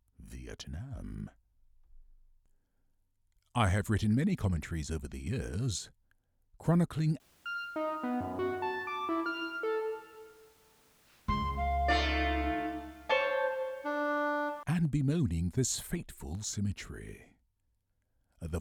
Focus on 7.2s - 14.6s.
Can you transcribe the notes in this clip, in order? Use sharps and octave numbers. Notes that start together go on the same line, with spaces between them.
F6
D#4
B3
F#2
F#4
A5
D6
E4
F6
F6
A4
C#2 C6
F5
A3 D#4 F4 D5
C5 C#5 A5
D4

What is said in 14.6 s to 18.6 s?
and bemoaning this fateful symmetry. The